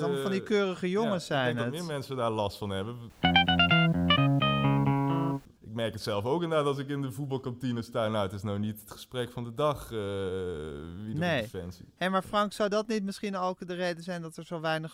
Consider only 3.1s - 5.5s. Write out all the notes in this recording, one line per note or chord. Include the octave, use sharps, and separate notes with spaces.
F2 F#5
G5
F2 F#5
F5
E3 F5
F2
D5
C#3 D#5
C#2 D#5
C#3
C#3
E3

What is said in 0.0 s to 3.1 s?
Dan van die keurige jongens zijn Ik denk het. dat meer mensen daar last van hebben.